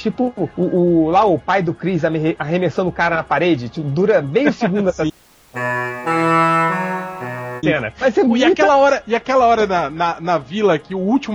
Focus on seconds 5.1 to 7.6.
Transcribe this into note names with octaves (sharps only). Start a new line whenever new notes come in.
B2
E3
F#3
B2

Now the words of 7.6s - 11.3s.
cena. Mas é E aquela hora, e aquela hora na, na, na vila que o último